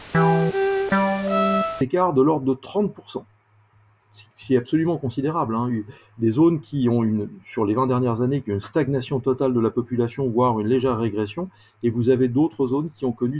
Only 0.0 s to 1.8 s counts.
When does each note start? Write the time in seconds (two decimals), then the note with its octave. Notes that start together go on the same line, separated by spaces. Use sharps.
0.15 E3 G4
0.53 G4
0.92 G3 D5
1.30 E5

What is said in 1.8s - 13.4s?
écarts de l'ordre de 30%. C'est absolument considérable. Hein. Des zones qui ont une, sur les 20 dernières années, qui une stagnation totale de la population, voire une légère régression, et vous avez d'autres zones qui ont connu